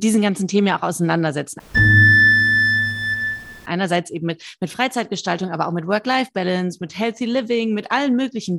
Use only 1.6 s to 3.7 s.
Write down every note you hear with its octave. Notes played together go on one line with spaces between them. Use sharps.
G#2 A#3 A6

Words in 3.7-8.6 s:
Einerseits eben mit, mit Freizeitgestaltung, aber auch mit Work-Life-Balance, mit Healthy Living, mit allen möglichen